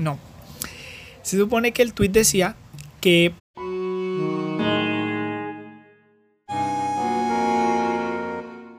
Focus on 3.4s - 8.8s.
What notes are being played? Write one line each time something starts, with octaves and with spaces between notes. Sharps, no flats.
F#3 F#4 B5
D#3
A2 G#3 D#4
G2 C3 D#4 G#5
F#3 A#3 B3 F4 F#4
F2 A#4